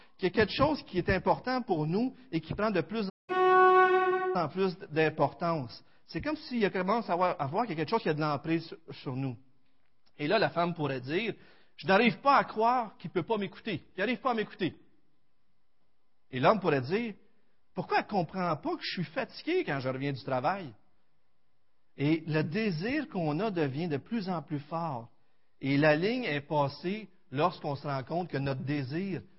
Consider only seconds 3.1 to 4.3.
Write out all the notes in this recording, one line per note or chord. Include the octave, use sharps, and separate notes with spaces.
F#4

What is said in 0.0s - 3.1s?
qu'il y a quelque chose qui est important pour nous et qui prend de plus